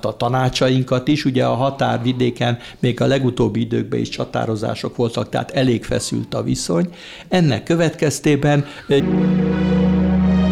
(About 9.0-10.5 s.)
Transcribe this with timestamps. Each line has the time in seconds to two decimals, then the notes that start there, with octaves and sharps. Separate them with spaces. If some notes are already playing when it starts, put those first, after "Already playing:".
Already playing: D#2 D#3 F#3
9.12 B4
9.47 B4
10.18 D#5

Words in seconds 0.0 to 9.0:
a tanácsainkat is. Ugye a határvidéken még a legutóbbi időkben is csatározások voltak, tehát elég feszült a viszony. Ennek következtében